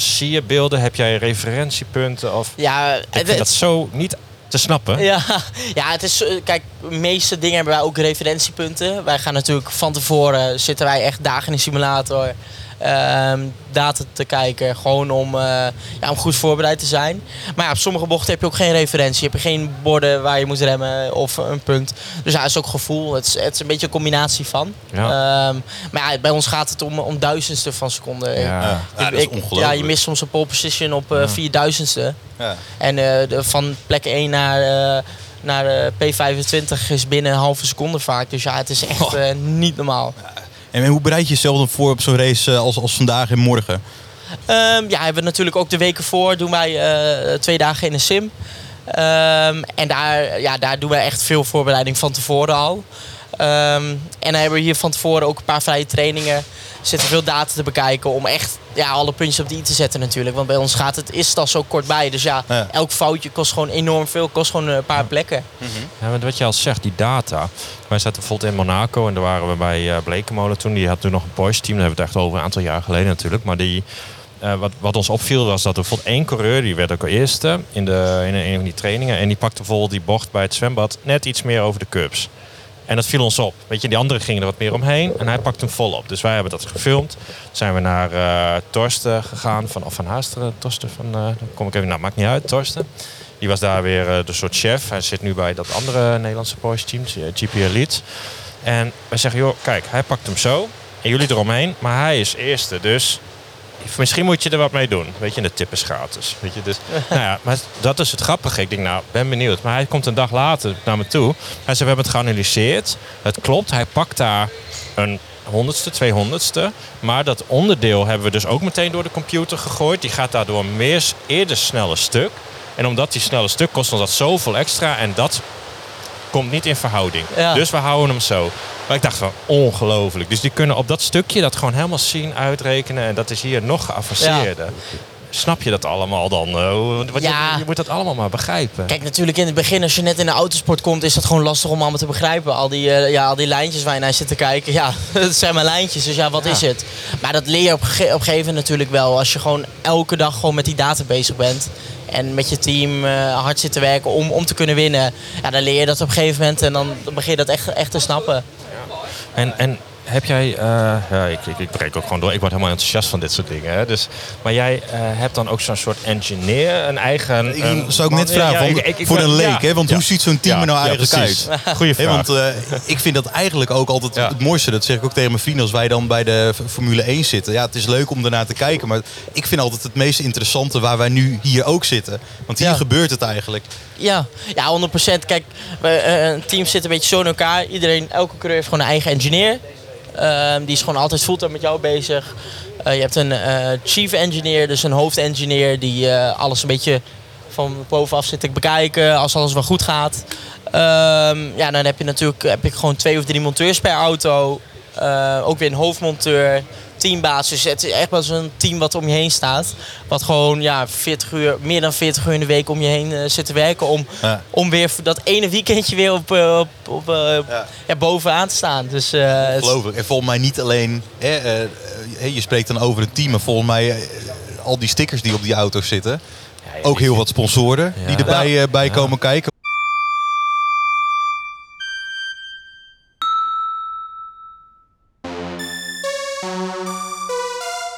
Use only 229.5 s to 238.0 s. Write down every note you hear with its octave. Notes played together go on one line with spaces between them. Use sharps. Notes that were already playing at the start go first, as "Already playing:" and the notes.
D6
G6
E6
F2
A6
C#5
F#3
D6
B4
F5